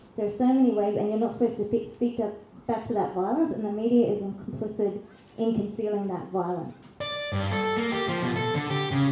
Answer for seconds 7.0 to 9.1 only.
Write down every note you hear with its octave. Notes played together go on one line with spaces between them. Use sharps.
D5
G2
A4
A#3
G4
F3
B2
A4
D3
G4
C#3